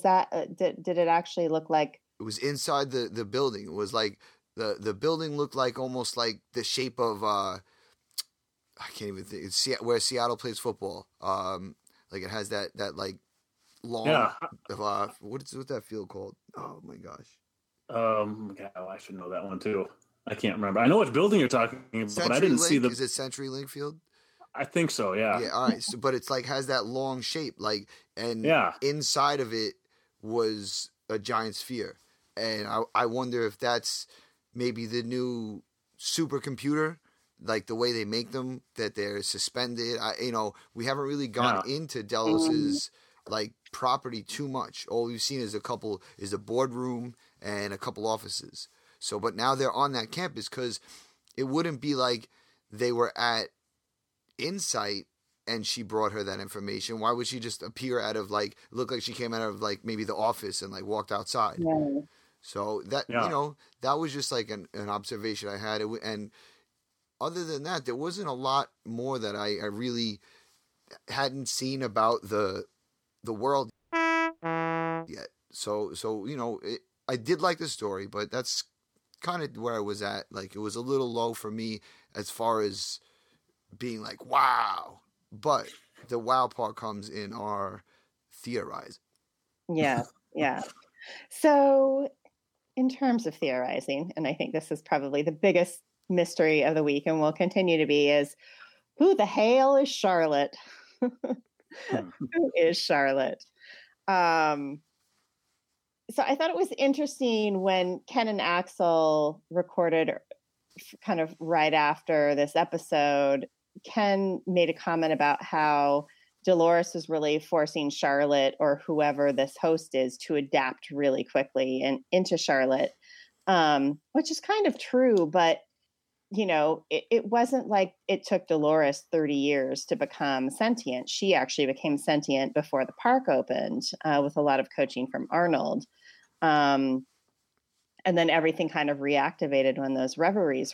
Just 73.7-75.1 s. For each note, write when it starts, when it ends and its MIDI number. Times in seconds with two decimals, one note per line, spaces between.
73.93 74.26 64
74.45 75.00 52